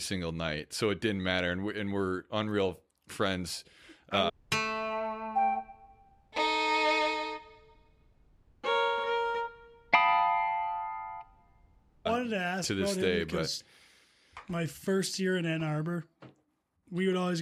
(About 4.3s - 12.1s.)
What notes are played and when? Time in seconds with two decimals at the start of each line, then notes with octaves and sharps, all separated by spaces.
4.52 A3
5.35 G5
6.34 D#4 A4
8.64 A#4 C#5
9.04 A#4
9.94 F5 G5 A5 B5 D#6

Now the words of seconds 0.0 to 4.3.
single night. So it didn't matter and we and we're unreal friends. I